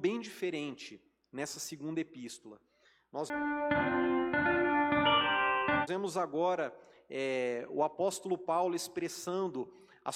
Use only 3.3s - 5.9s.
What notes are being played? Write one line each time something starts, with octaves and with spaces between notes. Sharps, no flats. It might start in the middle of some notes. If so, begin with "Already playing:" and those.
Already playing: D4
D4
C4 F4
D4
F4
D4
D4
A#4 D5
G4 C5
D4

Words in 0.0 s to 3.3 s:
bem diferente nessa segunda epístola. Nós